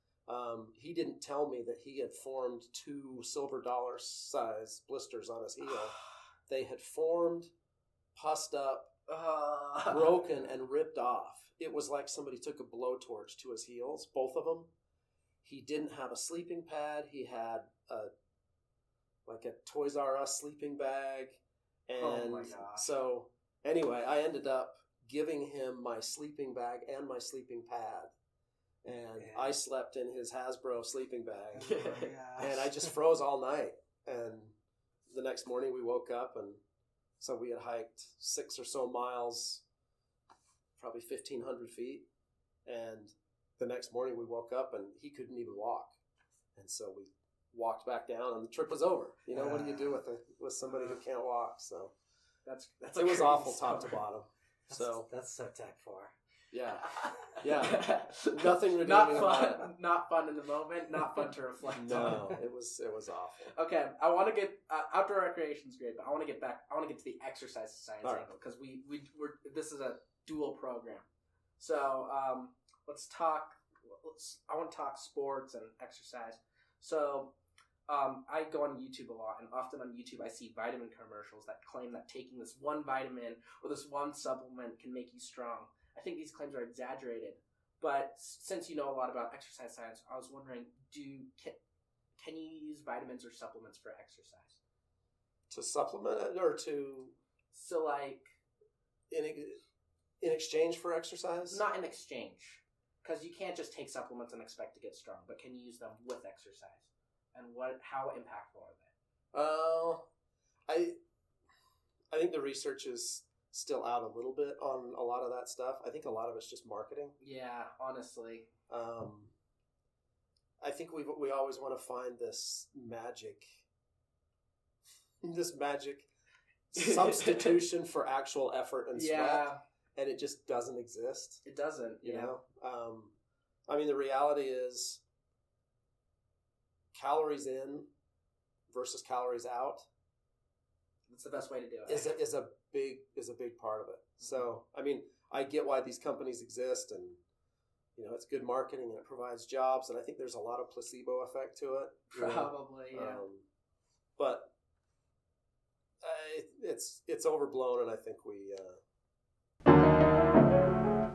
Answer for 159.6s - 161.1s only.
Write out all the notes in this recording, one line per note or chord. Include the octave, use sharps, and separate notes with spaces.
D#2 D3 F#3 A#3 D4
D#4
D#4
E4
D2 C#3 F3 A3 D#4
C#4
F4
F#4
G#4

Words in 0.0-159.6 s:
Um, he didn't tell me that he had formed two silver dollar size blisters on his heel. They had formed, pussed up, Uh, broken, and ripped off. It was like somebody took a blowtorch to his heels, both of them. He didn't have a sleeping pad. He had a like a Toys R Us sleeping bag, and Oh my so anyway, I ended up giving him my sleeping bag and my sleeping pad, and Yeah. I slept in his Hasbro sleeping bag, Oh and I just froze all night. And the next morning we woke up, and so we had hiked six or so miles, probably fifteen hundred feet, and the next morning we woke up and he couldn't even walk, and so we walked back down, and the trip was over. You know, what do you do with a, with somebody who can't walk? So that's that's it was awful top to bottom. That's, So that's so type four. yeah, Yeah. Nothing not fun. Not fun in the moment. Not fun to reflect no, on. it was it was awful. Okay, I want to get uh, outdoor recreation is great, but I want to get back. I want to get to the exercise science right. angle because we we we're this is a dual program. So um, let's talk. Let's, I want to talk sports and exercise. So um, I go on YouTube a lot, and often on YouTube I see vitamin commercials that claim that taking this one vitamin or this one supplement can make you strong. I think these claims are exaggerated. But since you know a lot about exercise science, I was wondering, do can, can you use vitamins or supplements for exercise? To supplement it or to So like in in exchange for exercise? not in exchange, because you can't just take supplements and expect to get strong. But can you use them with exercise? And what? How impactful are they? Uh, I I think the research is still out a little bit on a lot of that stuff. I think a lot of it's just marketing. Yeah, honestly, Um, I think we we always want to find this magic, this magic substitution for actual effort and sweat, yeah, and it just doesn't exist. it doesn't. You yeah. know, um, I mean, the reality is calories in versus calories out That's the best way to do it. is a, is a big is a big part of it. So I mean, I get why these companies exist, and you know, it's good marketing and it provides jobs, and I think there's a lot of placebo effect to it. you know. Probably, yeah. Um, but uh, it, it's it's overblown, and I think we, uh,